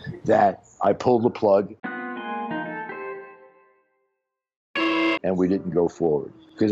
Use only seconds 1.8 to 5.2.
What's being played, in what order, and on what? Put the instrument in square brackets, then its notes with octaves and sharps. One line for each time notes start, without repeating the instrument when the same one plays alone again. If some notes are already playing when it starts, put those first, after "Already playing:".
[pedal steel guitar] B3 C4 F4 D#6 F#6
G#3 A#3 G#5 C6
F3 D#4
A4
G4 C5
[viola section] E4 [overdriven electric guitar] C5 C#5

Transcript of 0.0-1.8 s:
that I pulled the plug